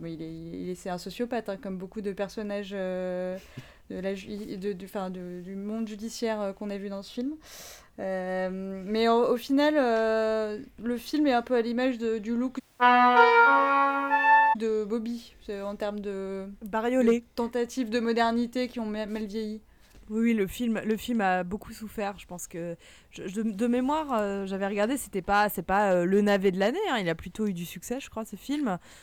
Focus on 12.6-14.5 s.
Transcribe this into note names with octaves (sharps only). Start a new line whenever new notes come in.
B3
A#4
C#4
A5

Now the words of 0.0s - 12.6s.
bon, il est, il est- c'est un sociopathe, hein, comme beaucoup de personnages euh, de la de- du, de- du monde judiciaire euh, qu'on a vu dans ce film. Euh, mais au, au final, euh, le film est un peu à l'image du look